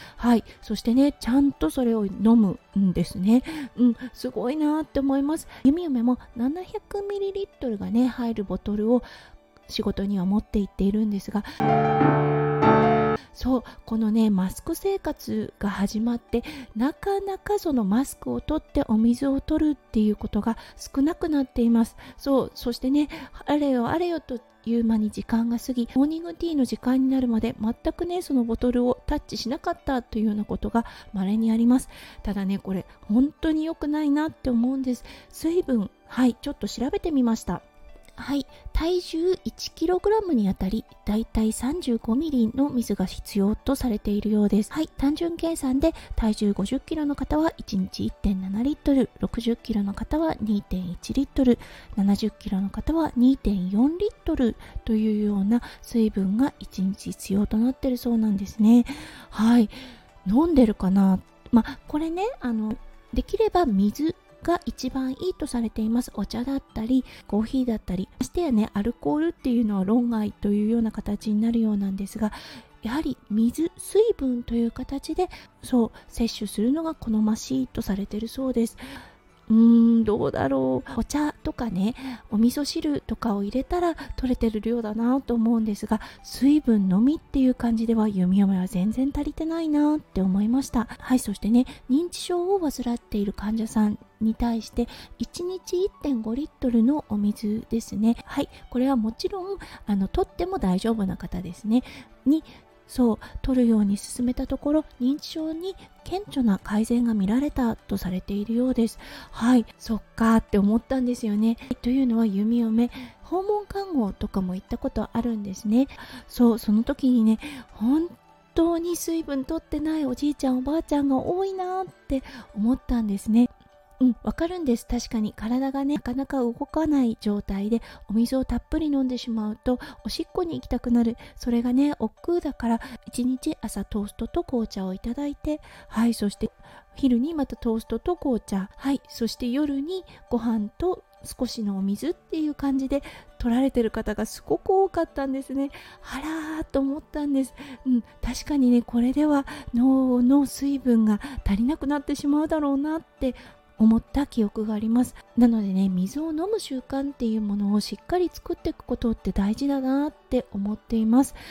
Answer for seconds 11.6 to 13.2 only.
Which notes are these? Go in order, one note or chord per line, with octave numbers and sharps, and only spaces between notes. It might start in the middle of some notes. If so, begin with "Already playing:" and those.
Already playing: D2 D3 A3 G5
F5
G5
D2 D3 A3
D2 D3 A3 A5
F5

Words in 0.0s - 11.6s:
はい。そしてね、ちゃんとそれを飲むんですね。うん、すごいなって思います。ゆみゆめも700ミリリットルがね、入るボトルを 仕事には持って行っているんですが